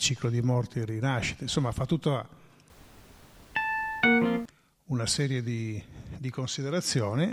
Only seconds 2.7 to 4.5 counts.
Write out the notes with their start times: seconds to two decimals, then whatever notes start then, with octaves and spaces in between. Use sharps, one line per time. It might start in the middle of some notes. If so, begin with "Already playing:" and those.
3.56 A5
4.03 A#3 F#5
4.21 F3 C4 F4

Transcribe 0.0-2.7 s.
ciclo di morte e rinascita. Insomma, fa tutta